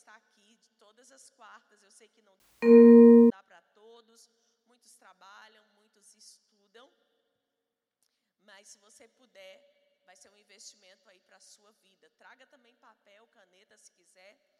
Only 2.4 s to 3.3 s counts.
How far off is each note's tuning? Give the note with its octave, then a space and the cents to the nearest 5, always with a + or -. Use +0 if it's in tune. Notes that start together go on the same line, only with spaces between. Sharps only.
A#3 +15 A#4 +0